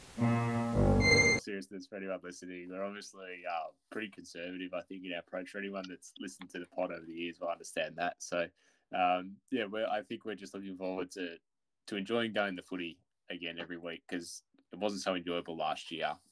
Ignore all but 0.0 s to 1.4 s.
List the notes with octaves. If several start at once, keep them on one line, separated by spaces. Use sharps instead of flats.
A#2
G1
C7